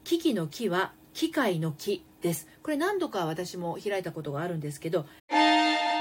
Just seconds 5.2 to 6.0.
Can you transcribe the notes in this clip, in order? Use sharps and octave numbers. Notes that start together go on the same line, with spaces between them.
D#4 F5 A5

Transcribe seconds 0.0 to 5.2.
危機の木は機械の木です。これ何度か私も開いたことがあるんですけど、